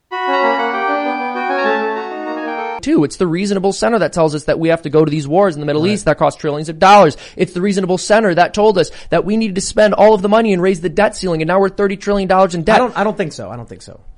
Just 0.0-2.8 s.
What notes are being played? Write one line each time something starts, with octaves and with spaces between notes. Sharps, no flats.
F#4 B5
C#4 A#5
A#3 B5
A#3 F#5
G4 G5
D4
B3
B3
F#4 G5
C#4 G#5
A#5
A3 A5
A3
F#4 A#5
D#4
A#3 A#5
G#5
A#3
G5
A4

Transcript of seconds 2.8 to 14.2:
too. It's the reasonable center that tells us that we have to go to these wars in the Middle East that cost trillions of dollars. It's the reasonable center that told us that we needed to spend all of the money and raise the debt ceiling, and now we're thirty trillion dollars in debt. I don't. I don't think so. I don't think so.